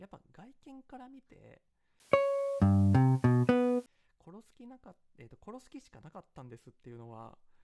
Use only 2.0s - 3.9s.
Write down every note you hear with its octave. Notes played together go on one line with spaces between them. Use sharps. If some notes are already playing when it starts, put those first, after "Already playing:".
C#5
G2
C3
B2
B3